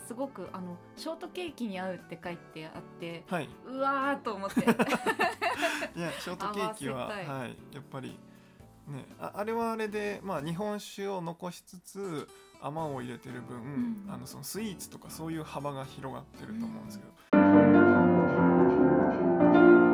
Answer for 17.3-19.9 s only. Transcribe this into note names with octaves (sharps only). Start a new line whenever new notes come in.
G2 D4
D3 A#3 D4
G1 F4
F2 F3
F1
F2 F3 C4
D2
D3 F3 C4
C2
C3 F3
A#1 D4
F4
A#2 F3
F4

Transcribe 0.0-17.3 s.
すごくあのショートケーキに合うって書いてあってはい。うわーと思って。いやショートケーキははい。やっぱりねああれはあれでまあ日本酒を残しつつ甘を入れてる分、うんあのそのスイーツとかそういう幅が広がってると思うんですけど